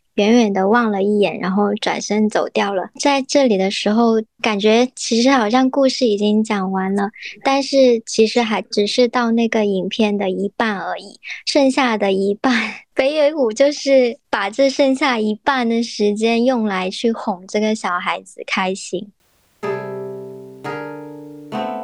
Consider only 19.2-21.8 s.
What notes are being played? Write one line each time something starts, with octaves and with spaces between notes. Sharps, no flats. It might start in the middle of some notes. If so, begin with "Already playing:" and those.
C3 G3 G#4 A4
D3 G#4 A#4
A3 B3 C4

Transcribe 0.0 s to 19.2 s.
远远的望了一眼，然后转身走掉了。在这里的时候，感觉其实好像故事已经讲完了，但是其实还只是到那个影片的一半而已。剩下的一半，北野武就是把这剩下一半的时间用来去哄这个小孩子开心。